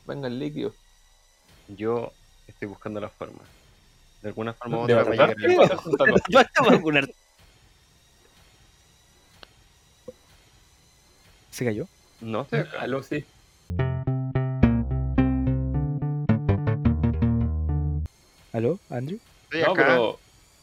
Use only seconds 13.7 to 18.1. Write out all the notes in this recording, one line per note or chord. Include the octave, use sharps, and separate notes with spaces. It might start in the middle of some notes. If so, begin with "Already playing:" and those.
Already playing: F2
C3
C3
C3
C2 A#2 A#3
C3
C2 C3 C4
C3
D3
D3
A2 D3 A3
G2 G3
D3
A2 A3
D#2 A#2 A#3
A#2 A#3
D#2
A#2 A#3
D#2
D3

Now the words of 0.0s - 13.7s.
Venga, el líquido. Yo estoy buscando la forma. De alguna forma u ¿De otra va a llegar vacunarte el- o hacerte un tatuaje? Vas a vacunar. ¿Se cayó? No estoy acá. Aló, sí.